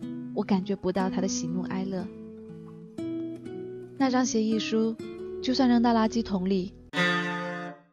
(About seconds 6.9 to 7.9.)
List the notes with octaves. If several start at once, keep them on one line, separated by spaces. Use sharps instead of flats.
D3 F3